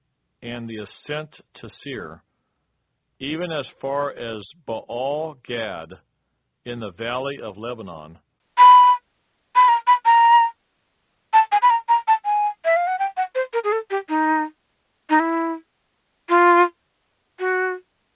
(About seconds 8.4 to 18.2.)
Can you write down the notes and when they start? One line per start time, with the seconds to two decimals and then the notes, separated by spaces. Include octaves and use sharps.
8.58 B5
9.56 B5
9.68 A#5
9.87 B5
10.05 A#5
11.33 A5
11.52 G#5
11.62 B5
11.70 A#5
11.89 A#5
12.08 A5
12.25 G#5
12.65 E5
12.76 F5
12.87 F#5
12.99 G5
13.17 F#5
13.35 C5
13.53 A#4
13.64 G#4
13.72 A4
13.91 G4
14.09 D#4
15.10 D#4
15.20 E4
16.29 F4
17.39 F#4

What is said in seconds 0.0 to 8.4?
and the ascent to Seir, even as far as Baal Gad in the valley of Lebanon,